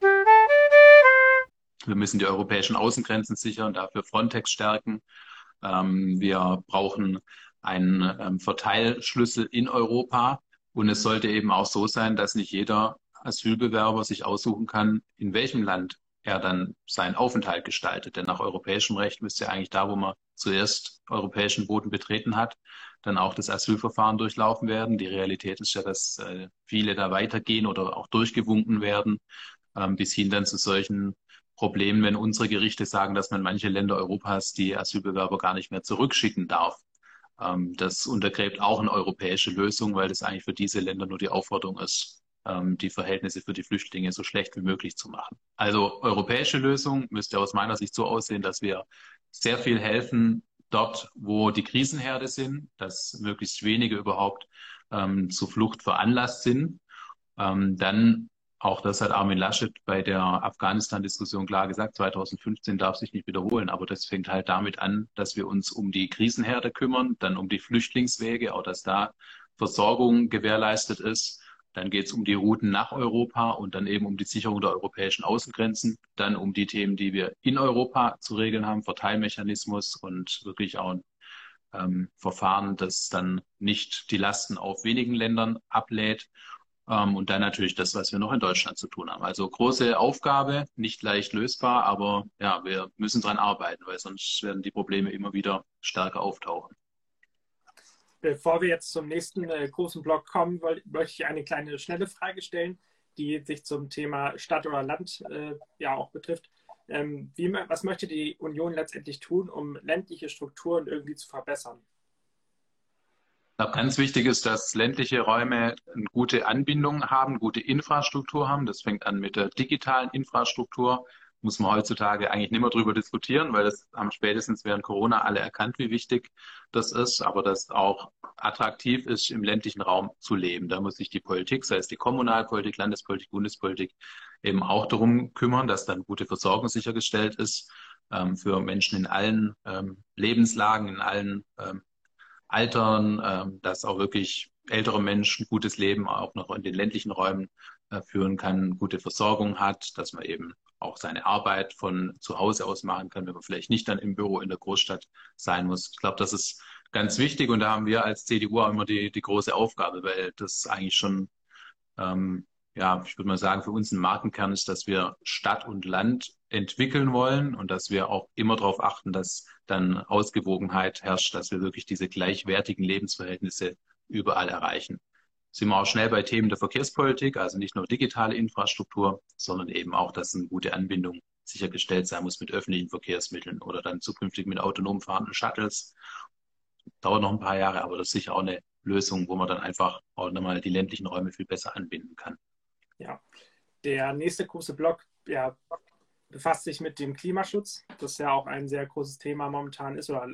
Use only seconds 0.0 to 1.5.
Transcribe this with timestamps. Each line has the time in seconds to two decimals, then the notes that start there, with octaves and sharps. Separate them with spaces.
0.01 G4
0.25 A4
0.47 D5
0.70 D5
1.03 C5